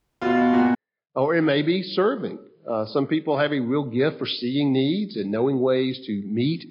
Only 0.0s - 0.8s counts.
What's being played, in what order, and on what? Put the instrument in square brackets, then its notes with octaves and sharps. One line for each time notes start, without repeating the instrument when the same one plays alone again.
[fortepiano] B2 F4
B2
A#2 F#4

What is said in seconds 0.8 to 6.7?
Or it may be serving. Uh, some people have a real gift for seeing needs and knowing ways to meet